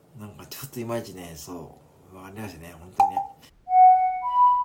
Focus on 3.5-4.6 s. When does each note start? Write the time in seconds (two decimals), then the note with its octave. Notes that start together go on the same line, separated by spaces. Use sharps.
3.68 F#5
4.23 B5